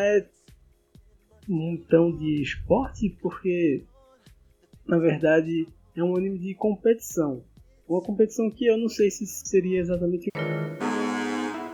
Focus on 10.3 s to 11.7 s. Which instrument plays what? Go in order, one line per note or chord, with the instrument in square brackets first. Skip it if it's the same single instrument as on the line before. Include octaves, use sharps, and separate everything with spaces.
[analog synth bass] D#3 [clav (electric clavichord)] E3 G#3 D4 [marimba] F4 A#4 C#5
[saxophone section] G#2 [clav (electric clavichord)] G#3 F#4 A4 [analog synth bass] B3
[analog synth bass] E4 [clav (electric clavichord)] E5 F#5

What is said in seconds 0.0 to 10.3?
é tão de esporte, porque na verdade é um anime de competição. Uma competição que eu não sei se seria exatamente